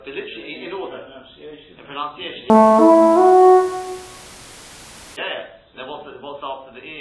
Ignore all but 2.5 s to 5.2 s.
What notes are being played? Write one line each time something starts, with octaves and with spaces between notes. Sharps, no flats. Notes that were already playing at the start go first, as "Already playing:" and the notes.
Already playing: A3
E4
F#4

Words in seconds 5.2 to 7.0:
yeah, yeah. And then what's, the, what's after the E?